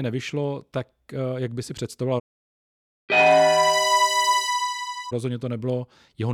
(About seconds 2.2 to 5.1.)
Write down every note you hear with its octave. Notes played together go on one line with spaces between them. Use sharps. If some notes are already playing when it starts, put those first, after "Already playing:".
G4 D#5 F#5 B5